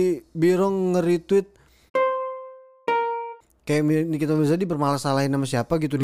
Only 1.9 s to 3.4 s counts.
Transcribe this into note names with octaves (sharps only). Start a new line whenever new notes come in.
C5
A#4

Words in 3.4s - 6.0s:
kayak Nikita Mirzani bermalasalahin sama siapa gitu Hmm.